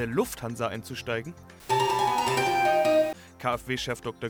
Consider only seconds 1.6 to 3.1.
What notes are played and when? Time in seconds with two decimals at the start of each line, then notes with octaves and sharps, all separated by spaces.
1.69 C3 A5
1.80 A#5
1.89 G3 A5
1.99 G#5
2.07 B3
2.18 A#5
2.26 C3 A5
2.37 G5
2.46 F3
2.65 D#4
2.85 D#4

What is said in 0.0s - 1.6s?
der Lufthansa einzusteigen.